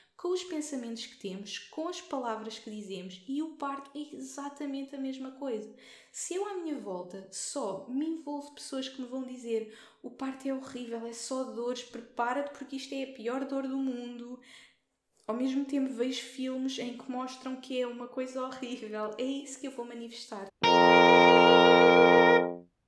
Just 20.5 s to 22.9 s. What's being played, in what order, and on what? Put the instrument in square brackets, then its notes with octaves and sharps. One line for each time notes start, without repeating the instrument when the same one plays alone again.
[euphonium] F2 [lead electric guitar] A#4